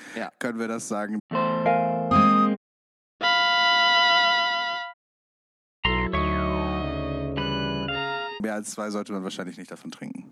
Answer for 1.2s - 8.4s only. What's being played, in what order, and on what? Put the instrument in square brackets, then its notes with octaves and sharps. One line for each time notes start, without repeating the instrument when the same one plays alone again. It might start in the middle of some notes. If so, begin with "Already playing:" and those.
[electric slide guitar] E2 A3 C5
[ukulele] A#4 F5 G#5
[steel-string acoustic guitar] G#3 A#3 C4 [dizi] D#6
[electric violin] F5 B5
[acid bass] B1 [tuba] F#3 [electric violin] E4 A4 [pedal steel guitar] A#5 C6
[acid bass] D2 [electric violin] D#4 D#5 [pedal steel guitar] C#5 E5 C#6
[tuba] C#3
[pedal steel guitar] E3 G3 B4 [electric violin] F#6
[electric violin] G#4 A#5 [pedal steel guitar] F5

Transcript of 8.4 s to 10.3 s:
Mehr als zwei sollte man wahrscheinlich nicht davon trinken.